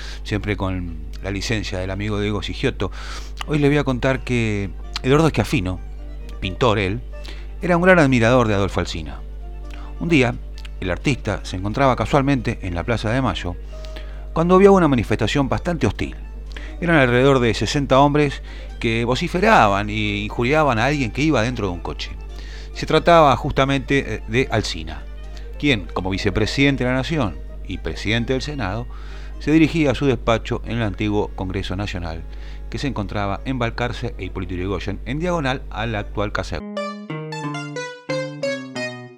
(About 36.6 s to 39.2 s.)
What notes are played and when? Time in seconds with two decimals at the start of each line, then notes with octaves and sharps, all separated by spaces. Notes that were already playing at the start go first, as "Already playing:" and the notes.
Already playing: G#3
36.77 D5
37.10 D#3
37.32 A5
37.44 D3
37.54 F5
37.76 B4
38.09 D3 C5
38.42 C3 C#5
38.75 B2 D#5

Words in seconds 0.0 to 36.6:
siempre con la licencia del amigo Diego Sigioto, hoy le voy a contar que Eduardo Escafino, pintor él, era un gran admirador de Adolfo Alsina. Un día, el artista se encontraba casualmente en la Plaza de Mayo, cuando vio una manifestación bastante hostil eran alrededor de 60 hombres que vociferaban e injuriaban a alguien que iba dentro de un coche. Se trataba justamente eh, de Alsina, quien, como vicepresidente de la Nación y presidente del Senado, se dirigía a su despacho en el antiguo Congreso Nacional, que se encontraba en Balcarce e Hipólito Yrigoyen, en diagonal a la actual Casa de